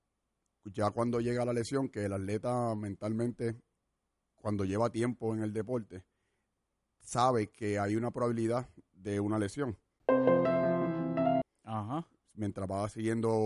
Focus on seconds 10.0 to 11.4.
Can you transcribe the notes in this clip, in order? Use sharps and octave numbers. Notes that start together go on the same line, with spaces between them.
C3 C5
F3 C5
F3 E5
F3
E3
C3
C3 E5
F5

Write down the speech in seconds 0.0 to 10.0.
Ya cuando llega la lesión, que el atleta mentalmente, cuando lleva tiempo en el deporte, sabe que hay una probabilidad de una lesión.